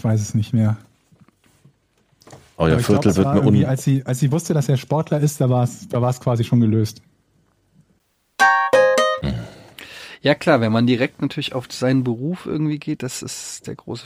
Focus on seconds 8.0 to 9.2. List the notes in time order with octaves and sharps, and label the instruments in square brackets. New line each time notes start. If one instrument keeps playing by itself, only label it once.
[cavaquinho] C#5 G5 A#5
[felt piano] C5 [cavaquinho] D#5 G#5
[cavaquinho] D#5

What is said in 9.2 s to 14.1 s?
Ja klar, wenn man direkt natürlich auf seinen Beruf irgendwie geht, das ist der große